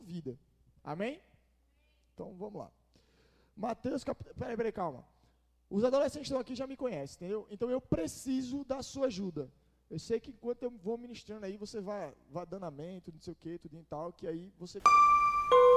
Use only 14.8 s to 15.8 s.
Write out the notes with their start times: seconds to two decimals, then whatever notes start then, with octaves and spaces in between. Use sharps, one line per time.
14.86 D6
15.52 B4 C6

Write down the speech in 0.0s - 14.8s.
vida. Amém? Então vamos lá. Mateus capítulo. Peraí, peraí, calma. Os adolescentes estão aqui já me conhecem, entendeu? Então eu preciso da sua ajuda. Eu sei que enquanto eu vou ministrando aí, você vai, vai dando amém, não sei o que, tudo e tal, que aí você